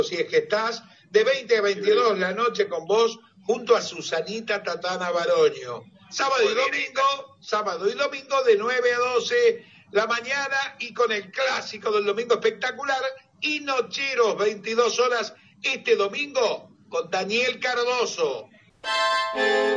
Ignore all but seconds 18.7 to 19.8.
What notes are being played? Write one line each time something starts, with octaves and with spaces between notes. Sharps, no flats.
E5 A5 C6 E6 G6 A6
A3 C4 G#4 A6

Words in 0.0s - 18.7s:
Si es que estás de 20 a 22 la noche con vos junto a Susanita Tatana Baroño. Sábado y domingo, sábado y domingo de 9 a 12 la mañana y con el clásico del domingo espectacular y Nocheros 22 horas este domingo con Daniel Cardoso.